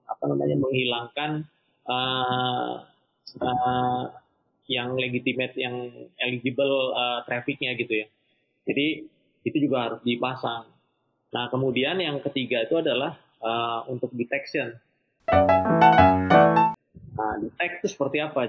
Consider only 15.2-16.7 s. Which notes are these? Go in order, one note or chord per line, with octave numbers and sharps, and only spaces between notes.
E5
F#2 D5 F#5
E5 G#5
E3 A3
F#5 A5
F#5
F#2 E5 G#5
E3 A3 D5 F#5
A5